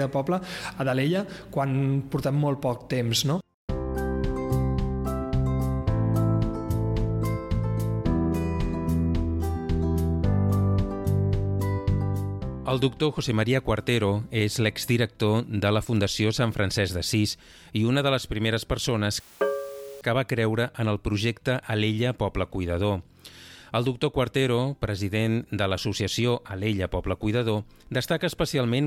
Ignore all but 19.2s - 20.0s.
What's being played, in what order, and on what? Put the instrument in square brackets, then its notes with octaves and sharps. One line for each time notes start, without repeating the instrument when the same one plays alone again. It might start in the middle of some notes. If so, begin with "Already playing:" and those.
[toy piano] G#4 C#5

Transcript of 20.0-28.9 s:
que va creure en el projecte Alella Poble Cuidador. El doctor Quartero, president de l'associació Alella Poble Cuidador, destaca especialment